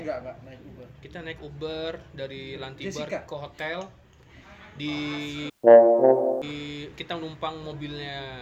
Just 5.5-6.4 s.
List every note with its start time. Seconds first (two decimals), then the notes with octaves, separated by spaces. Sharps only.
5.66 A#2
6.00 C3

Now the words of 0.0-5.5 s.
Enggak, enggak naik Uber. Kita naik Uber dari Lantibar Jessica. ke hotel. di